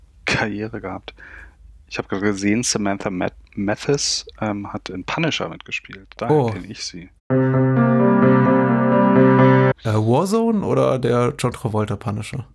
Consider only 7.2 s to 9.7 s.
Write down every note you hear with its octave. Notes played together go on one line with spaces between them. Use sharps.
C3
C3
A#3
G3
C3
C3
A#3
G3
C3
C3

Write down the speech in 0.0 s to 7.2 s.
Karriere gehabt. Ich habe gerade gesehen, Samantha Math Mathis ähm, hat in Punisher mitgespielt. Daher Oh. kenne ich sie.